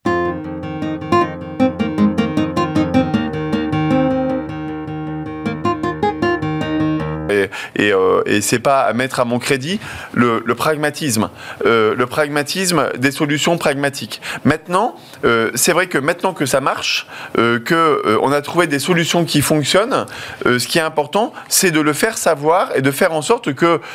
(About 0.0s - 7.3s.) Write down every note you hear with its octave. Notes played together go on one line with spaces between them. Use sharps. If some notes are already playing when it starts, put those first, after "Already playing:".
F2 F4
D#3
F2
D#3
F2 D#4
D#3
F4
F2 D#4
D#3
F2 C4
D#3 A#3
F2 G#3
D#3 A#3
F2 D#4
D#3 F4
F2 D#4
D#3 C4
D#2 A#3
D#3
D#2 A#3
D#3
D#2 C4
D#3
D#2
D#3
D#2
D#3
D#2
D#3
D#2 A#3
D#3 F4
D#2 F4
D#3 G#4
D#2 F4
D#3
D#2 D#4
D#3
D#2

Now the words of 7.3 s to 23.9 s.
et, et, euh, et c'est pas à mettre à mon crédit, le, le pragmatisme euh, le pragmatisme des solutions pragmatiques. Maintenant, euh, c'est vrai que maintenant que ça marche, euh, que on a trouvé des solutions qui fonctionnent, ce qui est important, c'est de le faire savoir et de faire en sorte que